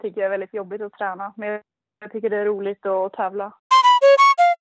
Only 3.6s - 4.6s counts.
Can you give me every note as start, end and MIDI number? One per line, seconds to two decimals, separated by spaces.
3.71 3.80 84
3.83 3.97 83
4.02 4.15 73
4.18 4.32 85
4.38 4.52 77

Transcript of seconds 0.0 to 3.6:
tycker jag är väldigt jobbigt att träna. Men jag tycker det är roligt att tävla